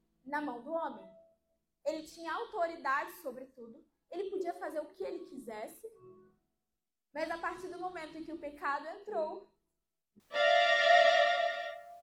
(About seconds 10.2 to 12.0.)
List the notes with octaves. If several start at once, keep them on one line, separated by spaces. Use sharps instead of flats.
D5 E5 F5 A#6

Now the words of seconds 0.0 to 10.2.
na mão do homem. Ele tinha autoridade sobre tudo, ele podia fazer o que ele quisesse, mas a partir do momento em que o pecado entrou,